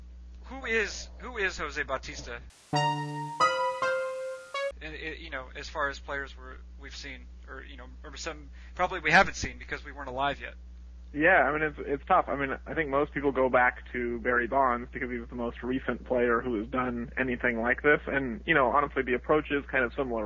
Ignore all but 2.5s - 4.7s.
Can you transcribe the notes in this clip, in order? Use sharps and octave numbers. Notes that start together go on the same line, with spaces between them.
D3 A#5
C5 B5 D#6 F6
C5 F6
C#5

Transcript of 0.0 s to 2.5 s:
who is who is Jose Bautista?